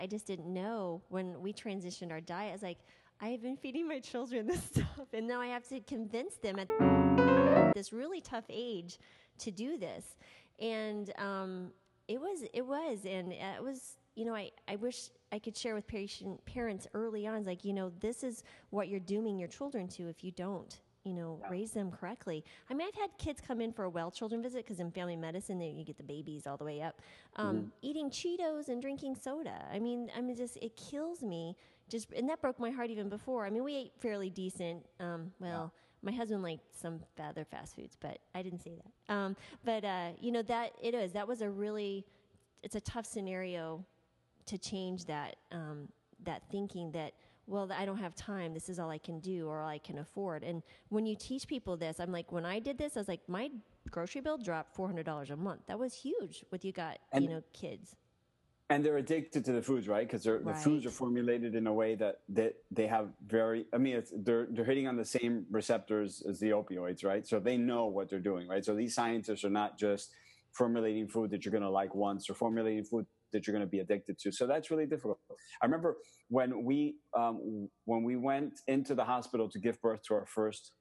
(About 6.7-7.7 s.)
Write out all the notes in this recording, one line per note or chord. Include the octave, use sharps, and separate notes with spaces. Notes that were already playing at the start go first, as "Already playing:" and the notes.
Already playing: A4
F2 C#3 F#3
B4
C5
C#5
D5
D#5
D#3 F#3 A#3 E5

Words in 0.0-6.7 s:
I just didn't know when we transitioned our diet. I was like, I've been feeding my children this stuff, and now I have to convince them at